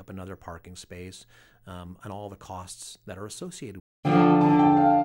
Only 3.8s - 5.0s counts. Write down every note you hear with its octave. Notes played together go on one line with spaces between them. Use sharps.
D3 F3 G5
A5
A5
D3 A5
G5
F5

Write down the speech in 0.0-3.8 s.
up another parking space, um, and all the costs that are associated